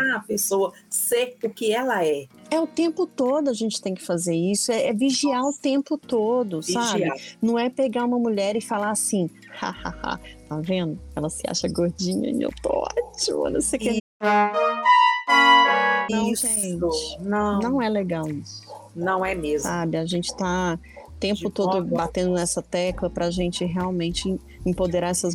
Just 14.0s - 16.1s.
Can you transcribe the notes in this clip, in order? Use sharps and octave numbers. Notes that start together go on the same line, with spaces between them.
G#3
A#3 D#5
A#5 B5
A#3 C#4 F5 B5
G3 A#3 B4 C#5 G#5 B5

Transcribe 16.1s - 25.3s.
Não, gente. Não, não, Não é legal isso, é mesmo. sabe? A gente tá o tempo De todo batendo nessa tecla pra gente realmente empoderar essas